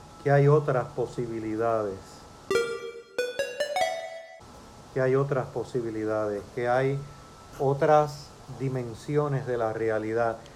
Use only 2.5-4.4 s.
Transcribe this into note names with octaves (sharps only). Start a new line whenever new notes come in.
G4
A#4
B4
C#5
D5
F#5
E5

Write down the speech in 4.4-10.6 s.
que hay otras posibilidades, que hay otras dimensiones de la realidad.